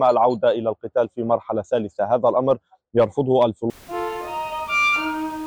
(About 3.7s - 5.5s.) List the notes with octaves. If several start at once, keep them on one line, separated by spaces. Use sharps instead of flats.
F4 A4
D#5 A#5
D6 F6
D#4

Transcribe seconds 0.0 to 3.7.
العودة إلى القتال في مرحلة ثالثة. هذا الأمر يرفضه